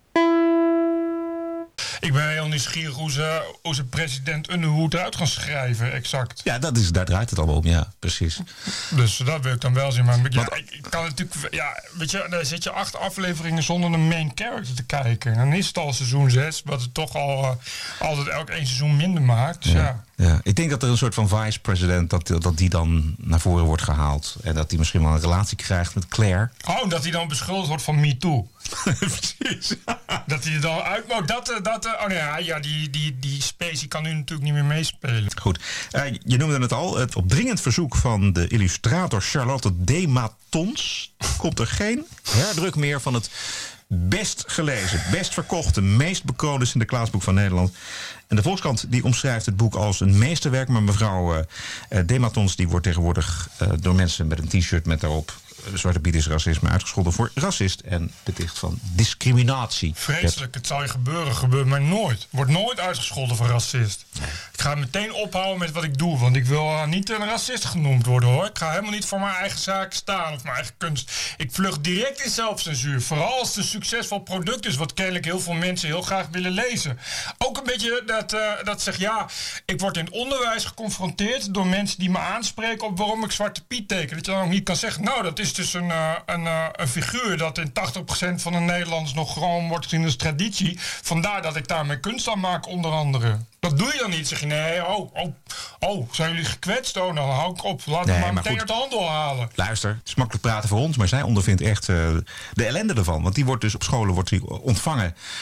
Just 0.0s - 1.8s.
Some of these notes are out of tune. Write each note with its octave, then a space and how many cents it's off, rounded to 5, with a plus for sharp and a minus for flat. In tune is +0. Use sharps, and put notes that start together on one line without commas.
E4 +20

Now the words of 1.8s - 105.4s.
ik ben heel nieuwsgierig hoe ze, hoe ze president Underwood eruit gaan schrijven, exact. Ja, dat is, daar draait het allemaal om. Ja, precies. Dus dat wil ik dan wel zien. Maar ja, Want- ik, ik kan natuurlijk, ja, weet je, dan zit je acht afleveringen zonder een main character te kijken. Dan is het al seizoen zes, wat het toch al eh, altijd elk één seizoen minder maakt. Dus ja. Ja, ik denk dat er een soort van vice-president, dat, dat die dan naar voren wordt gehaald. En dat die misschien wel een relatie krijgt met Claire. Oh, dat hij dan beschuldigd wordt van MeToo. Precies. Dat hij er dan uit... Oh, dat, eh, dat, eh, oh nee, ja, die, die, die Spacey kan nu natuurlijk niet meer meespelen. Goed. Eh, je noemde het al. Het op dringend verzoek van de illustrator Charlotte Dematons komt er geen herdruk meer van het best gelezen, best verkochte, meest bekroonde Sinterklaasboek van Nederland. En de Volkskrant die omschrijft het boek als een meesterwerk. Maar mevrouw eh, Dematons die wordt tegenwoordig door mensen met een t-shirt met daarop... eh, Zwarte Piet is racisme uitgescholden voor racist en beticht van discriminatie. Vreselijk, het zal je gebeuren. Gebeurt mij nooit. Wordt nooit uitgescholden voor racist. Ik ga meteen ophouden met wat ik doe. Want ik wil eh, niet een racist genoemd worden hoor. Ik ga helemaal niet voor mijn eigen zaak staan of mijn eigen kunst. Ik vlucht direct in zelfcensuur. Vooral als het een succesvol product is. Wat kennelijk heel veel mensen heel graag willen lezen. Ook een beetje dat, eh dat zeg ja. Ik word in onderwijs geconfronteerd door mensen die me aanspreken op waarom ik Zwarte Piet teken. Dat je dan ook niet kan zeggen. Nou, dat is dus een, eh, een, een figuur dat in 80% van de Nederlanders nog gewoon wordt gezien als traditie. Vandaar dat ik daar mijn kunst aan maak, onder andere. Dat doe je dan niet. Zeg je nee, oh, oh, oh, zijn jullie gekwetst? Oh, dan hou ik op. Laat Nee, me maar maar meteen goed. uit de handel halen. Luister, het is makkelijk praten voor ons, maar zij ondervindt echt eh, de ellende ervan. Want die wordt dus op scholen wordt die ontvangen